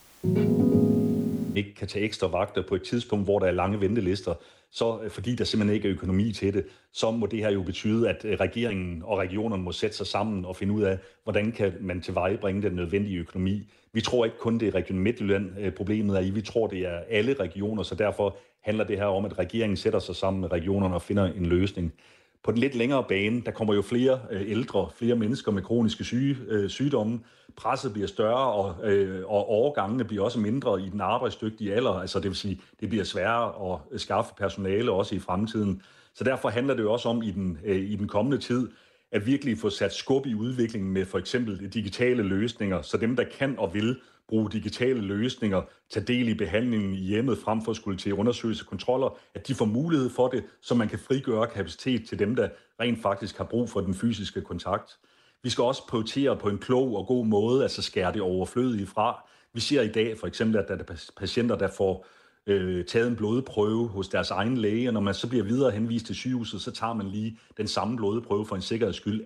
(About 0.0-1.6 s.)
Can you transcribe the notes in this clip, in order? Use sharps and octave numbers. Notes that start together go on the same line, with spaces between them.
A2 E3 F#3
G#3 A#3
A3 B3
B3 C#4
A2 E3 G#3 A#3